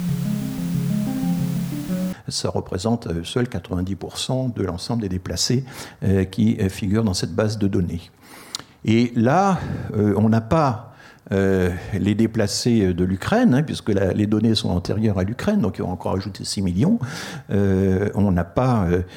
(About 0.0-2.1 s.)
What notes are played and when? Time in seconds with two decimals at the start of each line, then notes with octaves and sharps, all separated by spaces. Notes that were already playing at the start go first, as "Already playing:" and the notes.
Already playing: F3
0.09 C#3
0.25 G#3
0.41 C4
0.58 F3
0.74 C#3
0.90 G#3
1.07 C4
1.23 F3
1.39 C#3
1.56 A3
1.72 D4
1.88 F#3